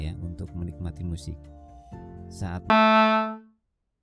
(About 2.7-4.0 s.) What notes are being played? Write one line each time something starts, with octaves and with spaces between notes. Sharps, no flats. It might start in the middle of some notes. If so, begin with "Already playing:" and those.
Already playing: A3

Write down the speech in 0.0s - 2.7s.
ya untuk menikmati musik. Saat